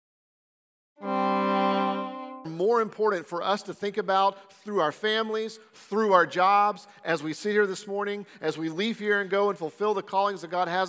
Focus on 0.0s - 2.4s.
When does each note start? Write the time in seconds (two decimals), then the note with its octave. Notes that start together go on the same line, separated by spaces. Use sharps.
1.03 G3 C4 D4